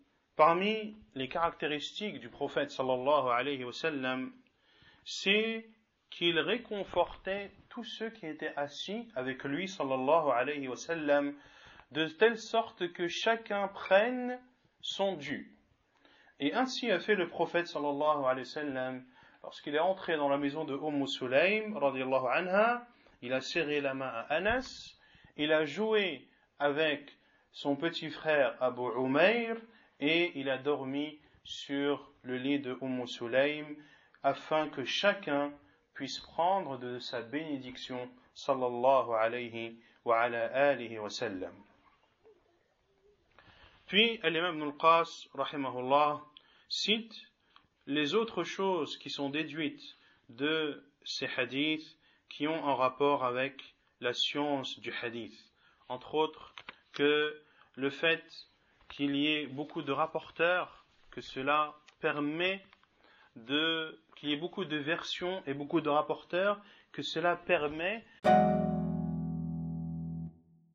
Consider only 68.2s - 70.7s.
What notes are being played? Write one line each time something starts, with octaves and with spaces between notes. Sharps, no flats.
E2 F#3 G#3 D5 D#5 F#5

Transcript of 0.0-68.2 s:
parmi les caractéristiques du prophète sallallahu alayhi wa c'est qu'il réconfortait tous ceux qui étaient assis avec lui, sallallahu alayhi wa de telle sorte que chacun prenne son dû. Et ainsi a fait le prophète sallallahu alayhi wa lorsqu'il est entré dans la maison de Umm Sulaym, anha, il a serré la main à Anas, il a joué avec son petit frère Abu Umayr, et il a dormi sur le lit de Umm Sulaym, afin que chacun puisse prendre de sa bénédiction. Puis, l'imam Ibn al-Qas, rahimahullah, cite les autres choses qui sont déduites de ces hadiths qui ont un rapport avec la science du hadith. Entre autres, que le fait qu'il y ait beaucoup de rapporteurs, que cela permet de qu'il y ait beaucoup de versions et beaucoup de rapporteurs, que cela permet